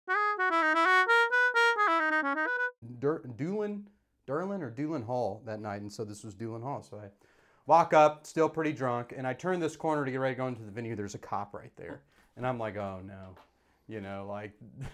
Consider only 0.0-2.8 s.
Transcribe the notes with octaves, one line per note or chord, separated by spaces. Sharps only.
F#4
G#4
F#4
E4
D#4
E4
F#4
A#4
B4
A#4
G#4
E4
D#4
D#4
C#4
D#4
B4
B4